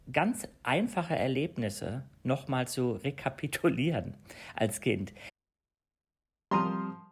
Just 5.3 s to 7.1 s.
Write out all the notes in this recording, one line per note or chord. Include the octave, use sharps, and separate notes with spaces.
F3 G3 C4 A#5 C6 D#6